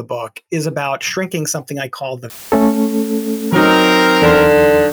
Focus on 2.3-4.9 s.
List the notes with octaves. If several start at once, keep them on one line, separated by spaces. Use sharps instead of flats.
A3 C#4 A4
F#3 C4 D#4 A#4
E2 D3 C6